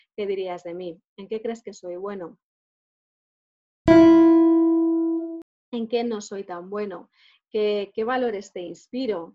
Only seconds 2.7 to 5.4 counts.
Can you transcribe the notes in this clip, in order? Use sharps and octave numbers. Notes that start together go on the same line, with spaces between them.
E4 F4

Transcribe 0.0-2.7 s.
¿qué dirías de mí? ¿En qué crees que soy bueno?